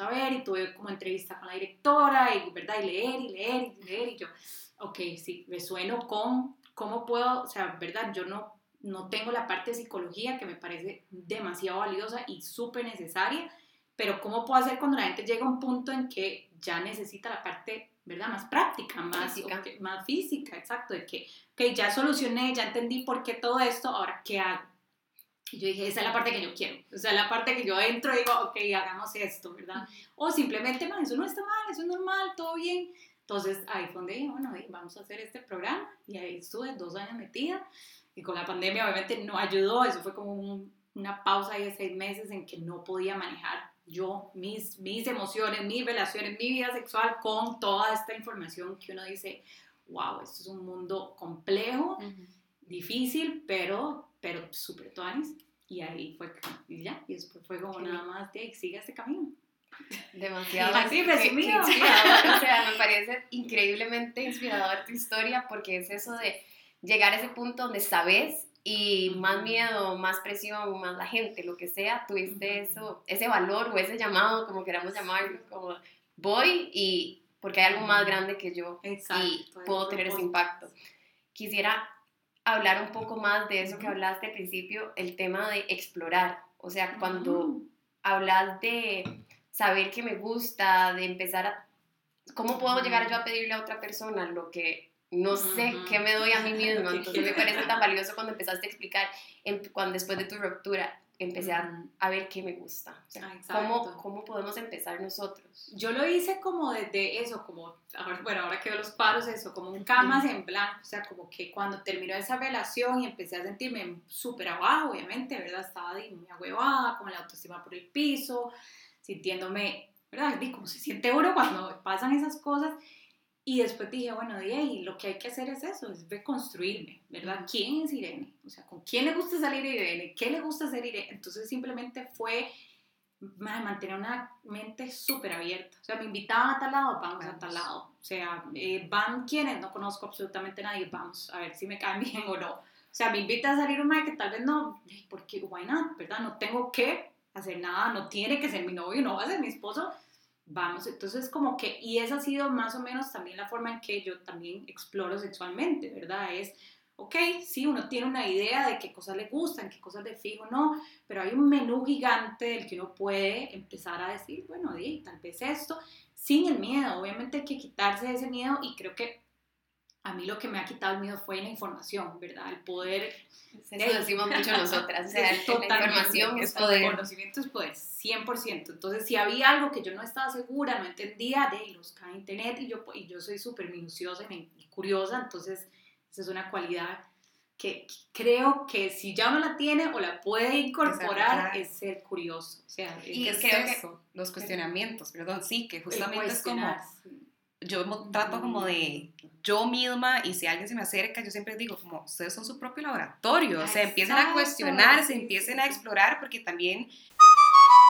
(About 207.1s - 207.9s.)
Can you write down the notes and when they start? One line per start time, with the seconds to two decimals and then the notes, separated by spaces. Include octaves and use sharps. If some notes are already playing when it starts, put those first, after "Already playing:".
207.20 D#6
207.36 D6
207.53 C#6
207.69 B5